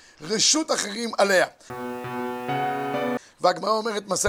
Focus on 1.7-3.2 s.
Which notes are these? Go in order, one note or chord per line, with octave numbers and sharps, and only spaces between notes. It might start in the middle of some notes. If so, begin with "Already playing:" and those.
Already playing: B2
B2
C#3 F#5
B3 D5